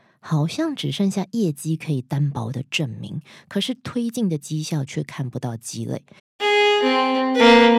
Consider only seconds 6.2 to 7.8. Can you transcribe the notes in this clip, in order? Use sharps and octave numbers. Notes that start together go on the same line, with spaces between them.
G#4
C4
A#3 B4